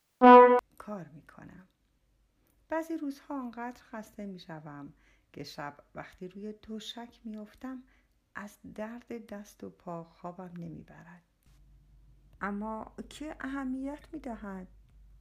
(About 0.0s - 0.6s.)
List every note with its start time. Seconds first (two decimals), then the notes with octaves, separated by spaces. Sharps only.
0.22 B3